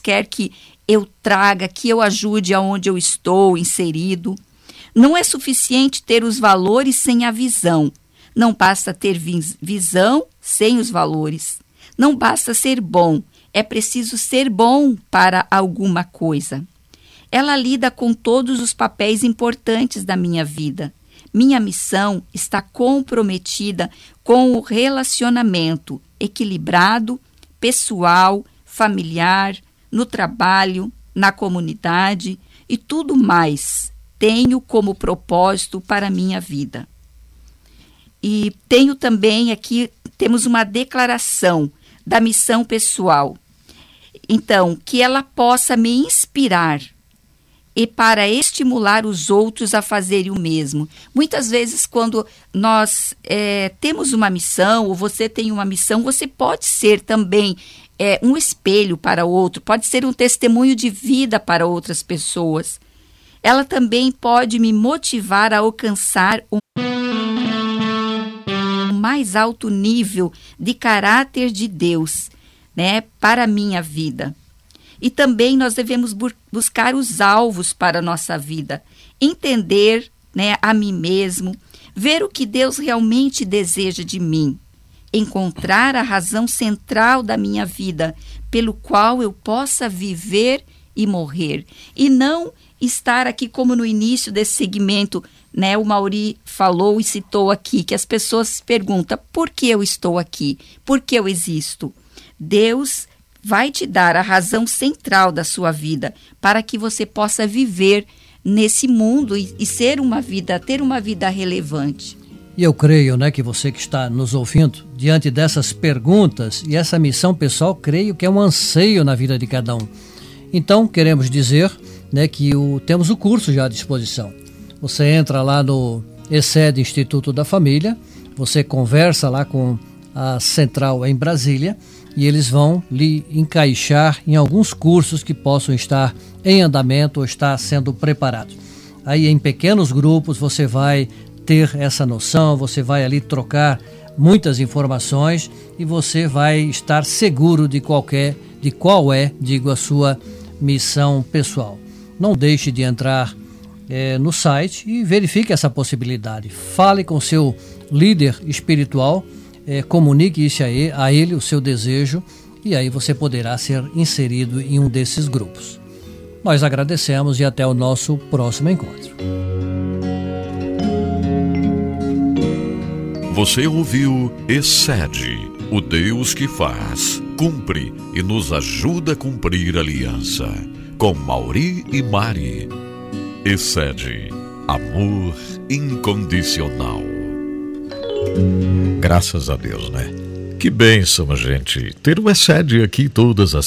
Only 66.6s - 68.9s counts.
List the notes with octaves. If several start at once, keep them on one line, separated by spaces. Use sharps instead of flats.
B3
A3
B3
A3
A3
G3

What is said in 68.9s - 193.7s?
mais alto nível de caráter de Deus, né, para a minha vida. E também nós devemos bu buscar os alvos para a nossa vida entender né, a mim mesmo, ver o que Deus realmente deseja de mim, encontrar a razão central da minha vida, pelo qual eu possa viver e morrer, e não estar aqui como no início desse segmento, né? O Mauri falou e citou aqui que as pessoas se perguntam: por que eu estou aqui? Por que eu existo? Deus vai te dar a razão central da sua vida para que você possa viver nesse mundo e, e ser uma vida, ter uma vida relevante. E eu creio, né, que você que está nos ouvindo, diante dessas perguntas e essa missão pessoal, creio que é um anseio na vida de cada um. Então, queremos dizer, né, que o, temos o curso já à disposição. Você entra lá no ECED Instituto da Família, você conversa lá com a central em Brasília e eles vão lhe encaixar em alguns cursos que possam estar em andamento ou estar sendo preparados. Aí em pequenos grupos você vai ter essa noção, você vai ali trocar muitas informações e você vai estar seguro de qualquer de qual é, digo, a sua missão pessoal. Não deixe de entrar é, no site e verifique essa possibilidade. Fale com seu líder espiritual é, comunique isso a ele, a ele, o seu desejo, e aí você poderá ser inserido em um desses grupos. Nós agradecemos e até o nosso próximo encontro. Você ouviu Excede, o Deus que faz, cumpre e nos ajuda a cumprir a aliança. Com Mauri e Mari. Excede, amor incondicional. Graças a Deus, né? Que bênção, gente, ter o Excede aqui todas as